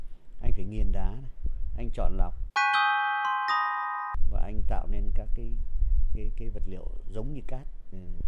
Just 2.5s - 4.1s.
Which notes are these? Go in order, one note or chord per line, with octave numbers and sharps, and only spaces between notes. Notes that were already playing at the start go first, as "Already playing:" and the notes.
G#5 C#6 F#6 G6 B6 D#7
G#5 D#6 E6 G6 G7
C6
B5 D#6 A#6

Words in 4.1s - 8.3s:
và anh tạo nên các cái cái cái vật liệu giống như cát. Ừ,